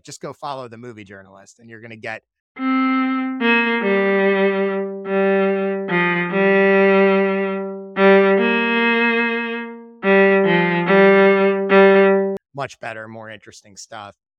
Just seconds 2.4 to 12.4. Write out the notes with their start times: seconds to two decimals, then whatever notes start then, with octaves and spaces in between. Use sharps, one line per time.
2.59 C4
3.41 A#3
3.83 G3
5.07 G3
5.90 F3
6.31 G3
7.97 G3
8.38 A#3
10.04 G3
10.45 F3
10.86 G3
11.70 G3